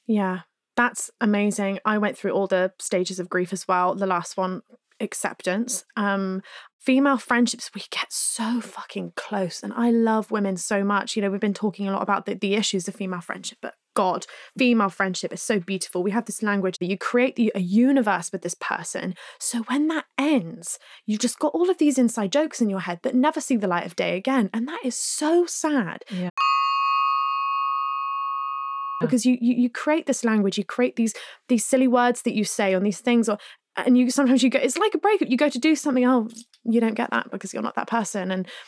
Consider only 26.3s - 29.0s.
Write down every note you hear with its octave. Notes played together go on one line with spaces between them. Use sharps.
C#6 D#6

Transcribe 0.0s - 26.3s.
Yeah, that's amazing. I went through all the stages of grief as well. The last one, acceptance. Um, female friendships, we get so fucking close. And I love women so much. You know, we've been talking a lot about the, the issues of female friendship, but God, female friendship is so beautiful. We have this language that you create the, a universe with this person. So when that ends, you've just got all of these inside jokes in your head that never see the light of day again. And that is so sad Yeah.